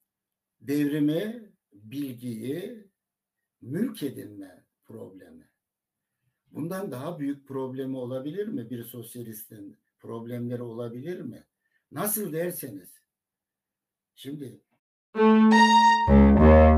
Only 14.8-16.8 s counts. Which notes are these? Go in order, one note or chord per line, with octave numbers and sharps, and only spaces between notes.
A3
A#5
C#2
D#2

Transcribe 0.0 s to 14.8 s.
devrimi, bilgiyi mülk edinme problemi. Bundan daha büyük problemi olabilir mi bir sosyalistin? Problemleri olabilir mi? Nasıl derseniz. Şimdi